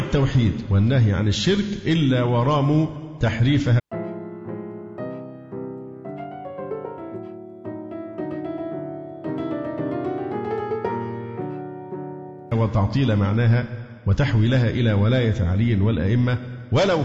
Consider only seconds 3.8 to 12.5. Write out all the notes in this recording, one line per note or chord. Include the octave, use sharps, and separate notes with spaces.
A2 F3 G#3 E5
A2 F3 G#3
C3 E3 G3 D#5
C3 E3 G3
D3 G3 E5
F5
F#5
C#5
D3 G3 C5
A4
A#4
E4
A2 F#3
A2 F#3 D#4
E4
D3 F#3 D#4
D#4
E4
E4
D3 F#3
C3 D#3 G3 D#4
E4
D4
D#4
C3 D#3 G3 D4
F4
F#4
G4
A#2 G3 G#4
G#4
A4
G#4
A4
A#2 G3 A#4
D3 F#3
D3 F#3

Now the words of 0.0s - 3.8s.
التوحيد والنهي عن الشرك إلا وراموا تحريفها